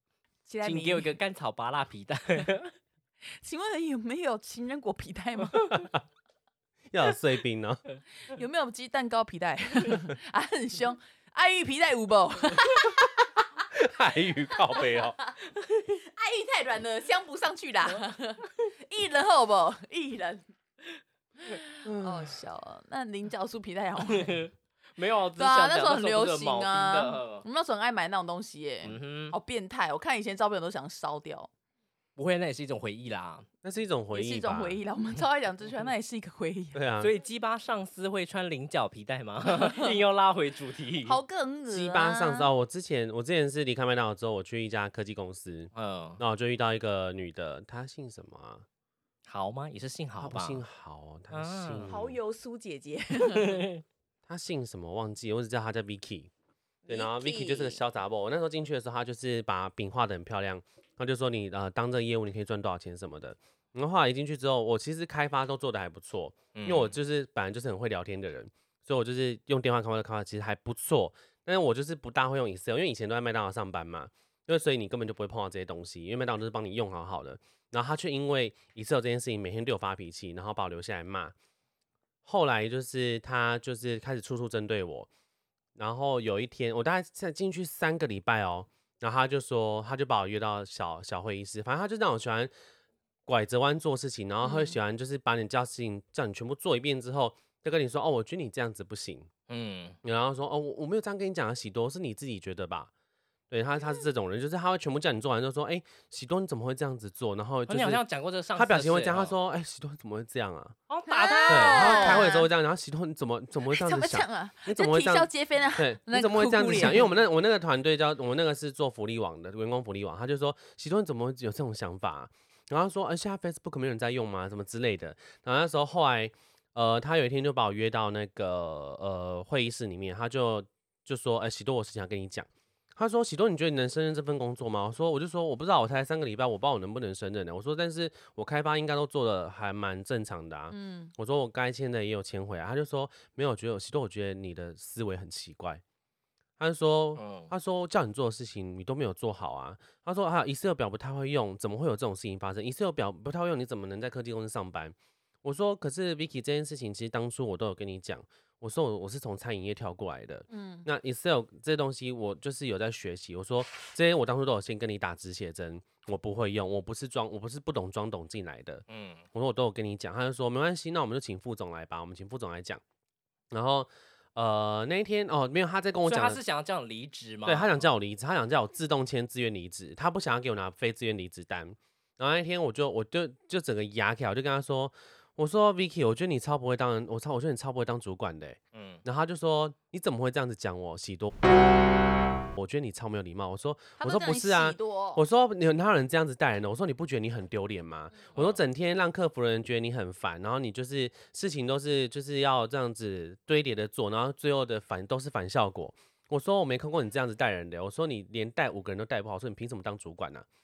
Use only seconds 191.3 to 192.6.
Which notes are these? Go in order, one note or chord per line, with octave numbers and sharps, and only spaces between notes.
C2 C4 F#4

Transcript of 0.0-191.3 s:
请给我一个甘草拔辣皮带。请问有没有情人果皮带吗？要有碎冰哦，有没有鸡蛋糕皮带？啊，很凶。爱玉皮带有不？爱玉靠背哦，爱玉太软了，镶不上去啦。薏仁好不？薏仁。好好笑啊！那菱角酥皮带好吗？没有，只是对啊，那时候很流行啊。我们那时候很爱买那种东西耶，好变态！我看以前照片我都想烧掉，不会，那也是一种回忆啦。那是一种回忆，是一种回。忆啦。我们超爱讲这圈，那也是一个回忆， 对啊，所以鸡巴上司会穿菱角皮带吗？硬要拉回主题。好梗恶啊鸡巴上司哦，我之前我之前是离开麦当劳之后，我去一家科技公司，嗯，那我就遇到一个女的，她姓什么啊？好吗？也是姓豪吧。她不姓豪哦，她啊姓蚝油苏姐姐，她姓什么忘记，我只知道她叫 Vicky。对，然后 Vicky 就是个小杂货。我那时候进去的时候，他就是把饼画的很漂亮，她就说你呃当这个业务你可以赚多少钱什么的。然后后来一进去之后，我其实开发都做的还不错，因因为我就是本来就是很会聊天的人，所以我就是用电话开发的开发其实还不错。但是我就是不大会用 Excel，因为以前都在麦当劳上班嘛，因为所以你根本就不会碰到这些东西，因为麦当劳都是帮你用好好的。然后他却因为 Excel 这件事情每天对我发脾气，然后把我留下来骂。后来就是他就是开始处处针对我，然后有一天我大概在进去三个礼拜哦，然后他就说他就把我约到小小会议室，反正他就让我喜欢拐着弯做事情，然后他会喜欢就是把你叫事情叫你全部做一遍之后，就跟你说哦，我觉得你这样子不行，嗯，然后说哦，我我没有这样跟你讲的，喜多是你自己觉得吧？对他他是这种人，就是他会全部叫你做完之后说，哎，喜多你怎么会这样子做？然后就是哦你好像讲过这个上他表情会这样，他说，哎，喜多你怎么会这样啊？哦，打他对，他，他开会的时候会这样，然后喜多你怎么怎么会这样子想？讲啊？你怎么会这样啼笑皆非呢？对， 你怎么会这样子想？因为我们那我那个团队叫我们那个是做福利网的员工福利网，他就说喜多你怎么会有这种想法啊、然后他说，哎，现在 Facebook 没有人在用吗？什么之类的。然后那时候后来，呃，他有一天就把我约到那个呃会议室里面，他就就说，哎、喜多，我有事情要跟你讲。他说：“喜多，你觉得你能胜任这份工作吗？”我说：“我就说我不知道，我才三个礼拜，我不知道我能不能胜任呢。”我说：“但是我开发应该都做的还蛮正常的啊。”嗯，我说我该签的也有签回来，他就说没有，我觉得喜多，我觉得你的思维很奇怪。他就说，嗯，他说叫你做的事情你都没有做好啊。他说还有 Excel 表不太会用，怎么会有这种事情发生？Excel 表不太会用，你怎么能在科技公司上班？我说可是 Vicky 这件事情，其实当初我都有跟你讲，我说我我是从餐饮业跳过来的，嗯，那 Excel 这些东西我就是有在学习。我说这些我当初都有先跟你打止血针，我不会用，我不是装，我不是不懂装懂进来的。嗯，我说我都有跟你讲，他就说没关系，那我们就请副总来吧，我们请副总来讲。然后呃那一天哦没有他在跟我讲他是想要叫你离职吗？对他想叫我离职，他想叫我自动签自愿离职，他不想要给我拿非自愿离职单。然后那一天我就我就就整个牙起来，我就跟他说，我说 Vicky，我觉得你超不会当人，我超我觉得你超不会当主管的欸。嗯，然后他就说你怎么会这样子讲我喜多？